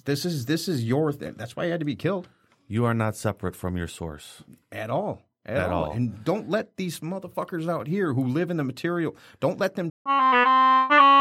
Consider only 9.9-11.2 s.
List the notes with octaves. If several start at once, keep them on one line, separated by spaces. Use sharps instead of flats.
C#4
C4
B3
C4
D4
C#4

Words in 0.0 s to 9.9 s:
This is this is your thing. That's why you had to be killed You are not separate from your source. at all. At, At all. all. And don't let these motherfuckers out here who live in the material, don't let them